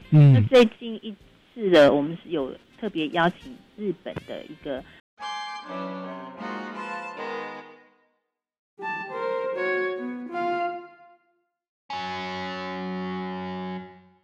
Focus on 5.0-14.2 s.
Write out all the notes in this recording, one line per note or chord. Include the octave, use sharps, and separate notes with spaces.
G#5 C6 D6 G6
E3 F#3 C#4 D4
C3
F3 G#3 A#3 D#4 F4 F#4
F3 F4 B4 A5
D#3 G#3 B3
G4 A5
A#4 C5
F#4 C#5
B3
F4 F5
F#3 C#4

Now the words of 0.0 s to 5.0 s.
嗯，那最近一次的，我们是有特别邀请日本的一个。